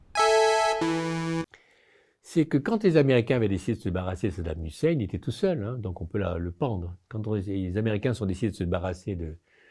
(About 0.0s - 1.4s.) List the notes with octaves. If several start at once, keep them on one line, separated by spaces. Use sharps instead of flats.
A4 E5 G#5
E3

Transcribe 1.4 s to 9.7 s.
C'est que quand les Américains avaient décidé de se débarrasser de Saddam Hussein, il était tout seul, hein, donc on peut le pendre. Quand les Américains sont décidés de se débarrasser de,